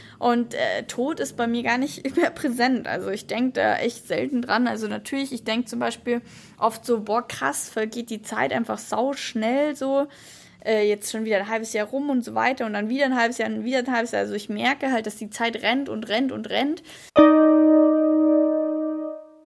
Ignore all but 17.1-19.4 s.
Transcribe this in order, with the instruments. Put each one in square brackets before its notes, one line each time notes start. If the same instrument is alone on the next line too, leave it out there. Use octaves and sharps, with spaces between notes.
[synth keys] D#4 D5 D#5